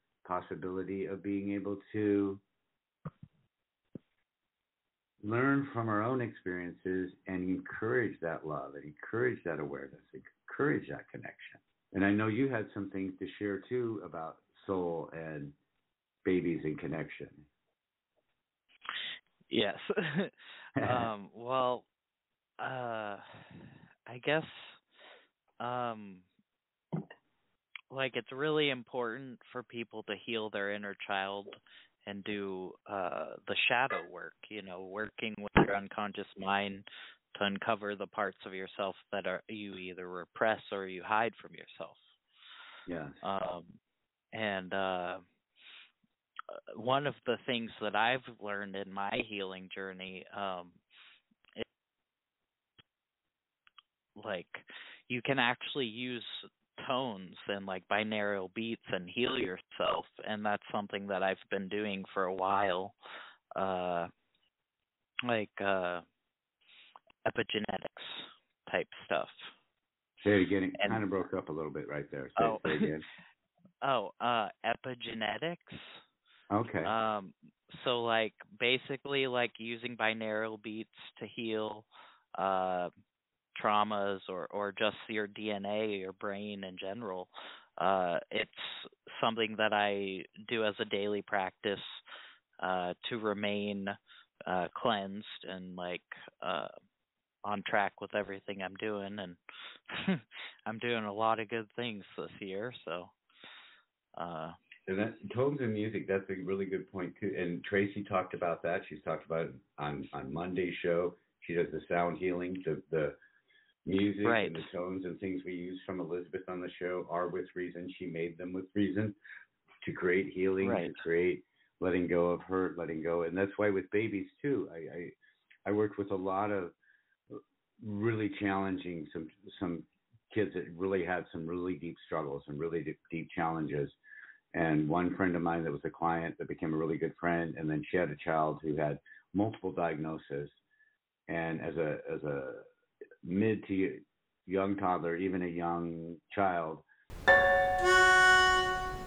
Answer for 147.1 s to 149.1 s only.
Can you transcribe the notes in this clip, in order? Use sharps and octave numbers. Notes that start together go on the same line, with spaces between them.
C#5 F#5 A6
F#4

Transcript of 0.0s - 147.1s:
possibility of being able to learn from our own experiences and encourage that love and encourage that awareness, encourage that connection. And I know you had some things to share too about soul and babies and connection. Yes. um, well, uh, I guess, um, like it's really important for people to heal their inner child and do uh, the shadow work, you know, working with your unconscious mind to uncover the parts of yourself that are you either repress or you hide from yourself. Yes. Um, and uh, one of the things that I've learned in my healing journey, um, is, like you can actually use tones and like binaural beats and heal yourself and that's something that I've been doing for a while uh like uh epigenetics type stuff. Say it again. It and, kind of broke up a little bit right there. Say oh, it again. Oh uh epigenetics? Okay. Um so like basically like using binaural beats to heal uh traumas or or just your DNA, your brain in general. Uh, it's something that I do as a daily practice uh, to remain uh, cleansed and like uh, on track with everything I'm doing, and I'm doing a lot of good things this year. So. Uh, and that tones and music, that's a really good point too. And Tracy talked about that. She's talked about it on on Monday's show. She does the sound healing, the the music right. and the tones and things we use from Elissabeth on the show are with reason. She made them with reason to create healing, right. to create letting go of hurt, letting go. And that's why with babies too, I, I, I worked with a lot of really challenging, some, some kids that really had some really deep struggles and really deep, deep challenges. And one friend of mine that was a client that became a really good friend, and then she had a child who had multiple diagnoses. And as a as a mid to young toddler, even a young child,